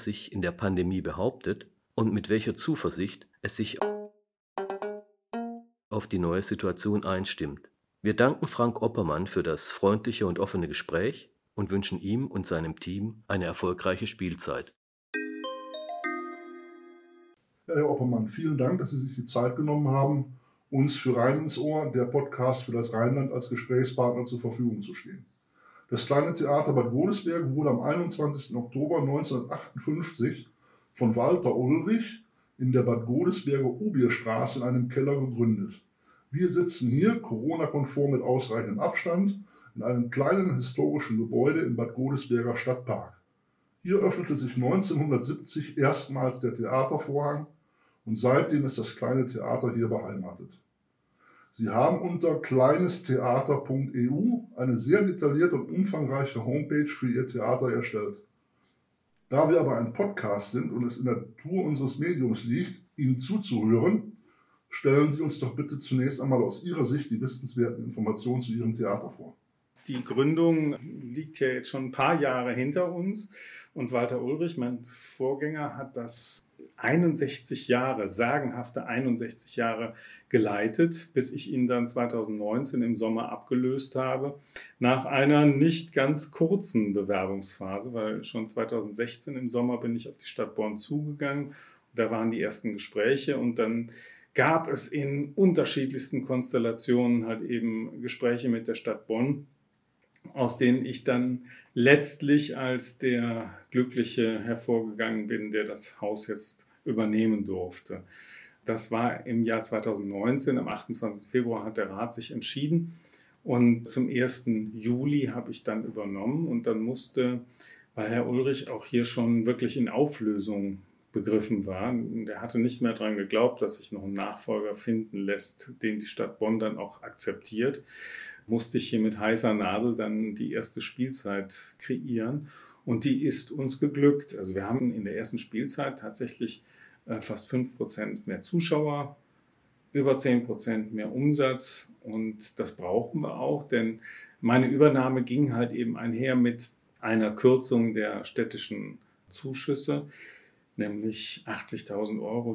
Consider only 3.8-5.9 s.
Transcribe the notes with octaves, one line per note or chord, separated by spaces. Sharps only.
G#3
G3
G3
G#3
A#3